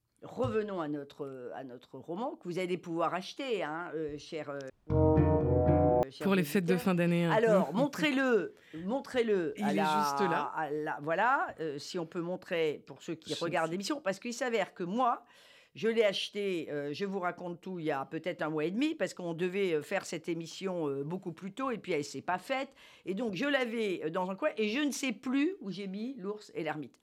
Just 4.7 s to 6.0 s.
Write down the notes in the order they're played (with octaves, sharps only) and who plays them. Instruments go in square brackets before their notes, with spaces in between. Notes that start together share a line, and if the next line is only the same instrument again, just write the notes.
[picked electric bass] F1 [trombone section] D#3
[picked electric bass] F2 D3 F3
[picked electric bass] F1 [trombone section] B2
[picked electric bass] F2 D3 F3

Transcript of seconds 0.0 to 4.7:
revenons à notre, à notre roman que vous allez pouvoir acheter, hein, cher,